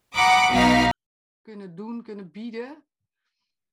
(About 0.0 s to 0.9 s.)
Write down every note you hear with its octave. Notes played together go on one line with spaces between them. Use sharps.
F#5 A#5 B5 D6 D#6
B1 B2 D#4 F5 B6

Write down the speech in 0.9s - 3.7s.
kunnen doen, kunnen bieden?